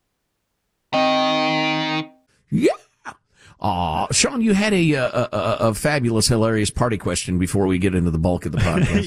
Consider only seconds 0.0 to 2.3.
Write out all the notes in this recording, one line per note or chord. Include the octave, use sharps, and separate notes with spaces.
D#3 C4 D#5 G5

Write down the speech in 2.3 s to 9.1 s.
yeah. Aw, Sean, you had a, uh, a, a, a fabulous, hilarious party question before we get into the bulk of the podcast.